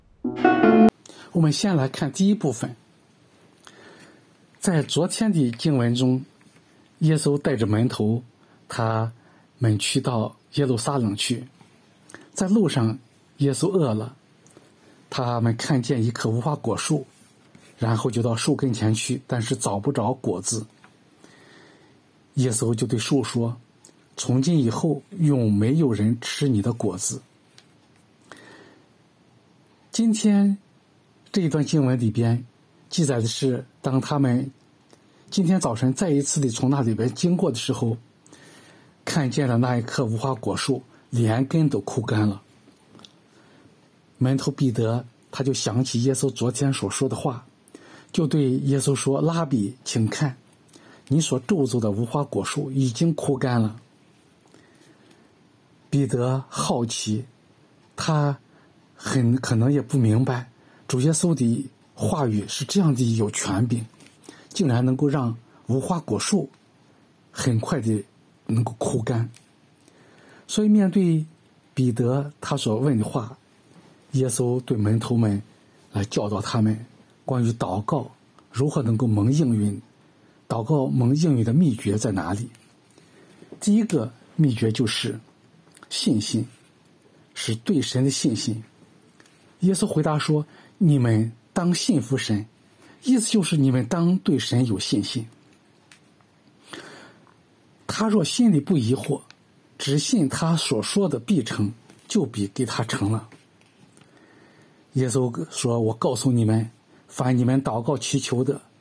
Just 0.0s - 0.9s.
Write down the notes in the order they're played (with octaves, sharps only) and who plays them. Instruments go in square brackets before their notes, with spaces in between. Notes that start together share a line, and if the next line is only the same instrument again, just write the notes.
[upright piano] B2
[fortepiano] F#4
[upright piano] A3 [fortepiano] F4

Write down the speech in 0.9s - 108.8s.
我们先来看第一部分。在昨天的经文中，耶稣带着门徒，他们去到耶路撒冷去，在路上，耶稣饿了，他们看见一棵无花果树，然后就到树跟前去，但是找不着果子。耶稣就对树说：“从今以后，永没有人吃你的果子。”今天这一段经文里边记载的是，当他们今天早晨再一次的从那里边经过的时候，看见了那一棵无花果树连根都枯干了。门徒彼得他就想起耶稣昨天所说的话，就对耶稣说：“拉比，请看，你所咒诅的无花果树已经枯干了。”彼得好奇，他。很可能也不明白，主耶稣的话语是这样的有权柄，竟然能够让无花果树很快的能够枯干。所以，面对彼得他所问的话，耶稣对门徒们来教导他们关于祷告如何能够蒙应允，祷告蒙应允的秘诀在哪里？第一个秘诀就是信心，是对神的信心。耶稣回答说：“你们当信服神，意思就是你们当对神有信心。他若心里不疑惑。”只信他所说的必成，就必给他成了。耶稣说：“我告诉你们，凡你们祷告祈求的，